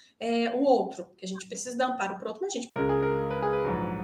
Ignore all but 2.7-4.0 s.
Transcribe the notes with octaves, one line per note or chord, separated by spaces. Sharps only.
C#2 C#3 G#3 A#4
G#4
A#4
B4
G#4
B4
A#1 G#2 F#3